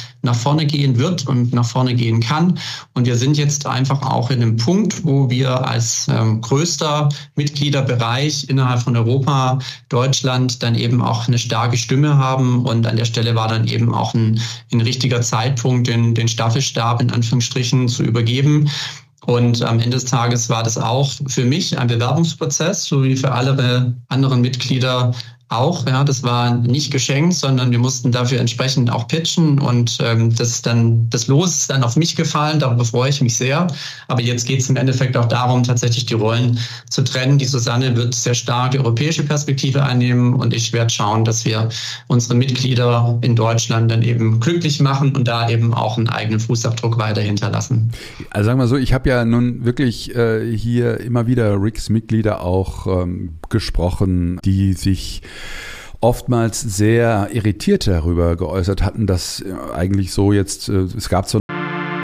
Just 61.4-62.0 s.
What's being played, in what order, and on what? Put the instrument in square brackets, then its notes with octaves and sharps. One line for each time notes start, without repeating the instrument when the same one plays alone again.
[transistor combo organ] D3 F3